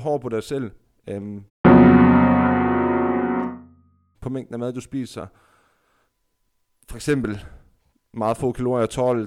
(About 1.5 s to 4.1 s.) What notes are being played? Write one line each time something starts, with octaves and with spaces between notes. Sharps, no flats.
F2 C#3 F3 F#3 A#3 B3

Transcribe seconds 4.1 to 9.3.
på mængden af mad, du spiser, for eksempel meget få kalorier, 12,